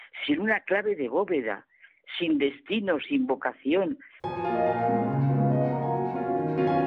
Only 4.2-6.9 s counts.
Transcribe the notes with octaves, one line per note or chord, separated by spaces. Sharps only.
F3 G#5
A#3 F4
D#5
A#2 F5
G#3 C#4 F4
C#3
G#3 B3 F4
F3 D#5
F#5
A#3 F4 A#5
G#5
F#3
C#4 F4
D#3
F#3 C#4 F4
G#5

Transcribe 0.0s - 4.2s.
sin una clave de bóveda, sin destino, sin vocación,